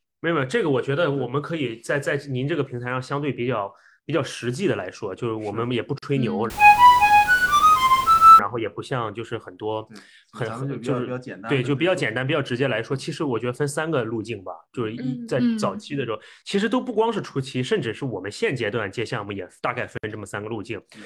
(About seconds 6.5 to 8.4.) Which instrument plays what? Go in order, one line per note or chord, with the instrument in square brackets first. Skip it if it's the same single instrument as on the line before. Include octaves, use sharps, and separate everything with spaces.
[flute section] G#5
B5
G#5
F#6
D6
D#6
C6
C6
E6
E6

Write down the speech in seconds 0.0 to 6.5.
没有没有，这个我觉得我们可以在在您这个平台上相对比较比较实际的来说，就是我们也不吹牛，嗯。